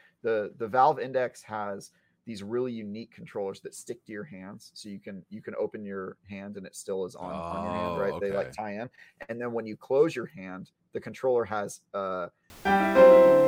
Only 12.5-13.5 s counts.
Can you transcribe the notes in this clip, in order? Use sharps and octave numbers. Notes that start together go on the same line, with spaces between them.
G3 G4 G5
E4
F#3 C4 C5
E4
D3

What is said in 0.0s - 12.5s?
the the Valve Index has these really unique controllers that stick to your hands, so you can you can open your hand and it still is on, on your hand, Oh, right? They like tie in, and then when you close your hand, the controller has uh